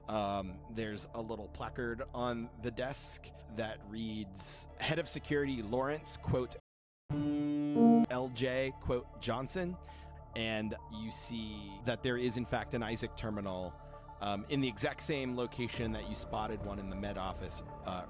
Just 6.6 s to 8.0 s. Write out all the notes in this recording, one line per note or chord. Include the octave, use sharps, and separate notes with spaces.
D3 D4
A#3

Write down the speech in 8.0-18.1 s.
LJ quote Johnson." and you see that there is in fact an Isaac terminal um, in the exact same location that you spotted one in the med office uh,